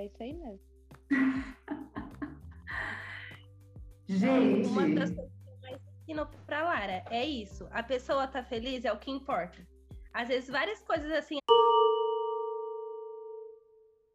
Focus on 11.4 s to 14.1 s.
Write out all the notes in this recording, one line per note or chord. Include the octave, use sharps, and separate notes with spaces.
A4 A#4 A#5 D6 F#7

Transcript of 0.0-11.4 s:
isso aí mesmo. Gente. Uma das coisas que eu mais ensino pra Lara é isso. A pessoa tá feliz é o que importa. Às vezes, várias coisas assim,